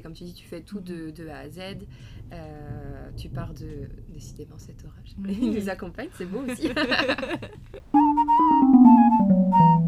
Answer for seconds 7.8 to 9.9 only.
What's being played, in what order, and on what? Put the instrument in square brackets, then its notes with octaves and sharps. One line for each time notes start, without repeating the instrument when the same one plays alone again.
[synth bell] D4 [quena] G#5
[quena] A#5
A5
A#5
A#5
[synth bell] D#4 [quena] B5
[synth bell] C#4 [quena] A#5
[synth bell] C4
B3
[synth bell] A#3 [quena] A5
[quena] G#5
A5
[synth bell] G3
F#3
[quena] A#5
[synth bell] E3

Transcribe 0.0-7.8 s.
Comme tu dis, tu fais tout de, mhm. de A à Z. tu pars de... Décidément, cet orage. Il nous accompagne, c'est beau aussi.